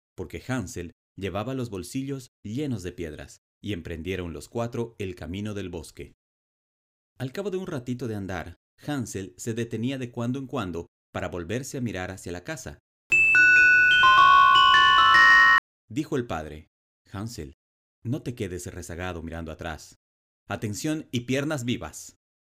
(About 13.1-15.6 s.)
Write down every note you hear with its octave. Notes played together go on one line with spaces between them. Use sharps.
E7
F#6
D#7
G7
C6
C#6
F#7
A6
E6
A#6